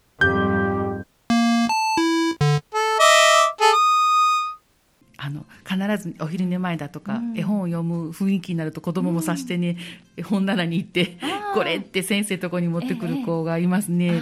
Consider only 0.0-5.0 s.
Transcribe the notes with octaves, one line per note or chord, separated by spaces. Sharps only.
F2 G#2 G3 G4 G6
A#3
A5
E4
D3
A4
D#5 E5 D6
G#4 A4
D#6